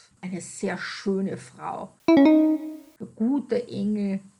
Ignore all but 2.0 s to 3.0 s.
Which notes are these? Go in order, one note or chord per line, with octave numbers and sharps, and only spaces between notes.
E4
C#4
D#4